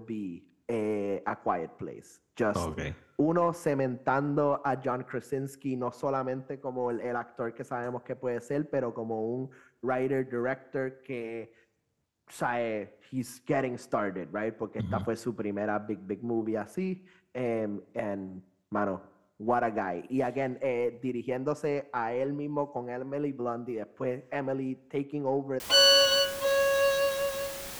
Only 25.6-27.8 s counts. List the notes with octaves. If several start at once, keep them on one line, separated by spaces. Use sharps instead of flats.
C#5 F#6
C#5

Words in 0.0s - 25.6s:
be eh, A Quiet Place. Just uno cementando a John Krasinski no solamente como el, el actor que sabemos que puede ser, pero como un writer director que sabe he's getting started, right? Porque esta fue su primera big big movie así, em, and mano, what a guy. Y again, eh, dirigiéndose a él mismo con Emily Blunt y después Emily taking over